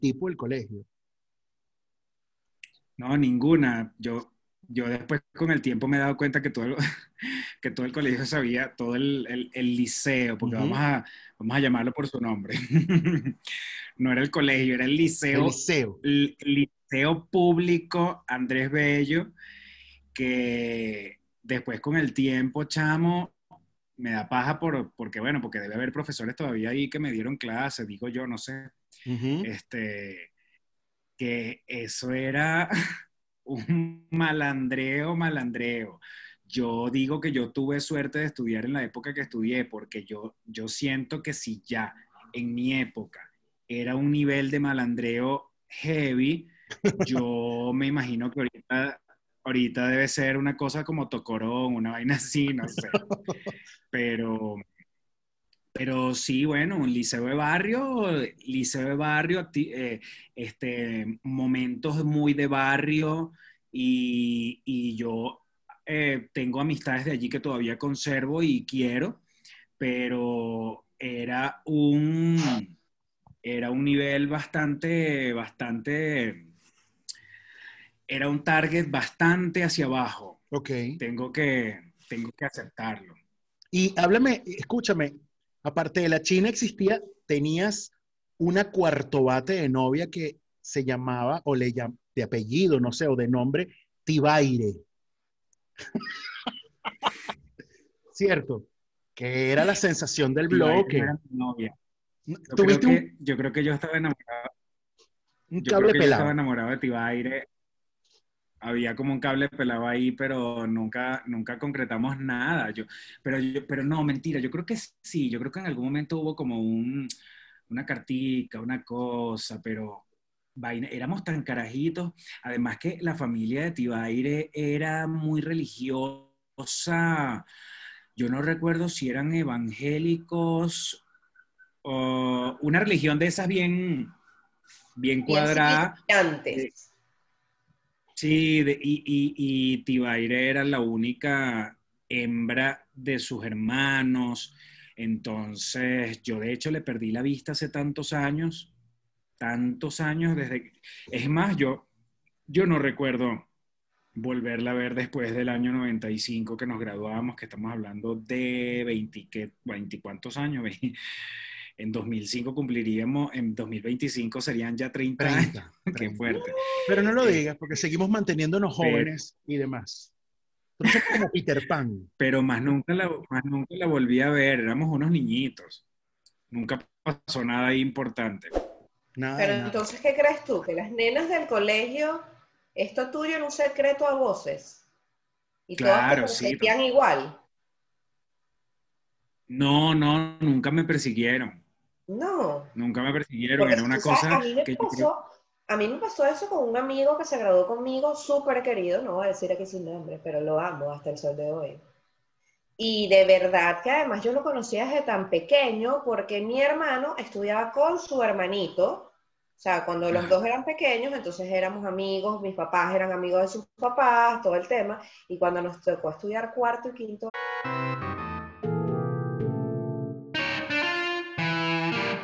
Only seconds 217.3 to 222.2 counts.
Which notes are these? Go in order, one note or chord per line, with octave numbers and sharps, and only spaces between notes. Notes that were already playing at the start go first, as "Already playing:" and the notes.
A#4 B4 C#5 F#5 G#5
C3 C4 E4 B4 E6
F#2 G3 D#4 C#5
E2 A3 D#5
A#2 E3 A#3 G#4 A4 F5
C3 A#3 G4
A#2 C#3 A3 G4 A4
D#4 C#5
D4
F4
E3
G3 A#3